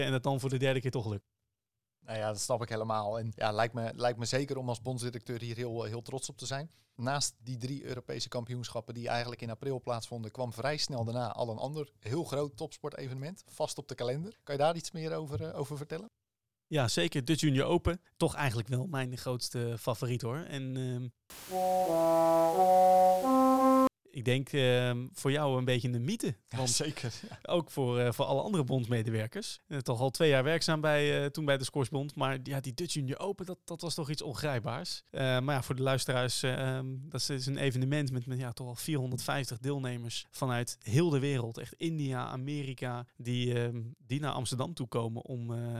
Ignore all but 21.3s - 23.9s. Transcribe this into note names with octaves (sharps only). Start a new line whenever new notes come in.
F#3
E3
F#3
C4
C4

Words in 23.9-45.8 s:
ik denk ehm, voor jou een beetje een mythe. Want zeker. Ook voor, uh, voor alle andere bondsmedewerkers. Uh, toch al twee jaar werkzaam bij, uh, toen bij de Scoresbond. Maar ja, die Dutch Junior Open, dat, dat was toch iets ongrijpbaars. maar ja, voor de luisteraars, ehm, dat is een evenement met, met ja, toch al 450 deelnemers vanuit heel de wereld. Echt India, Amerika, die, ehm, die naar Amsterdam toe komen om